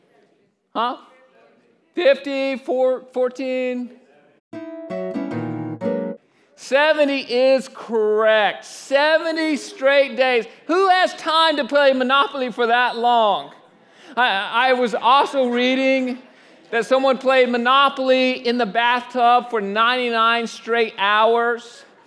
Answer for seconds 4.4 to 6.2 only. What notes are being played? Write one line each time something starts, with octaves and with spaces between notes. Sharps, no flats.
D#4 E4
F#3 F#4 E5
G3 B3 C#4 D4 E4
A#2 D#3 E3 B3 D#4 F4
F#3 G#3 A#3 D4 G#4 B4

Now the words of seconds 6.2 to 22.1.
70 is correct. 70 straight days. Who has time to play Monopoly for that long? I, I, was also reading that someone played Monopoly in the bathtub for 99 straight hours.